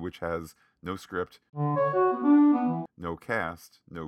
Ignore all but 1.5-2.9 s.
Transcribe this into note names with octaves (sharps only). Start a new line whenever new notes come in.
D3
C#5
F#4
B3
D4
B3
E3